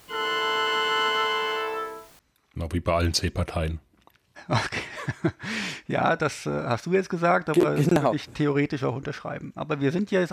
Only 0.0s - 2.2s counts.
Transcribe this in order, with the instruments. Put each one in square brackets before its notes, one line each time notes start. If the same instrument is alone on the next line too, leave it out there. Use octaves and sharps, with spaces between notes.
[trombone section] C2 E4 A4 [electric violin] C6 F#6